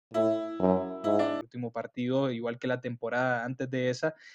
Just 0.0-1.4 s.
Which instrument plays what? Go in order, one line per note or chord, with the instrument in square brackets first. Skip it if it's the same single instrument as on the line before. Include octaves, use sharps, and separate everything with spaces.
[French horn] A2 [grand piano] E4
[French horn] F#2
[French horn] G#2 [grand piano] E4
[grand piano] D4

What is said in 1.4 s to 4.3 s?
último partido, igual que la temporada antes de esa,